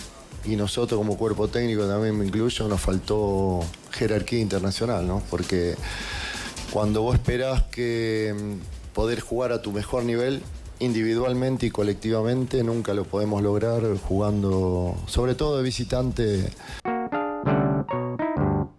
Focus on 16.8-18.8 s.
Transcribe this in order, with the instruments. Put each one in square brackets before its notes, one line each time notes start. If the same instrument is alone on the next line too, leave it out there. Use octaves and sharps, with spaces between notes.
[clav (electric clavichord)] A#3 F#4
D4 G#4 F5
C2 D3 G3 A3 C#4 F#5
B2 C#5 A#5
D#4 E4
D2 G2